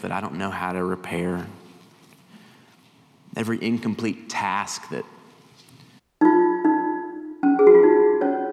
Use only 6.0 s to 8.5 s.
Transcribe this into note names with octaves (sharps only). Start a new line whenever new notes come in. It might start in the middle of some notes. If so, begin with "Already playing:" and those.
D#4
F4
D#4
C#4
G#4
F#4
F4
D#4
C#4 C#5